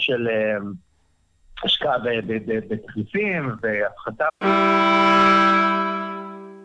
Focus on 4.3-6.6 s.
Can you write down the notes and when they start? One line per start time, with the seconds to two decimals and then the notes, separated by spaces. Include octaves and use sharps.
4.42 G3 E4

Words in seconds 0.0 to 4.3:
של אה, השקעה בתחליפים והפחתה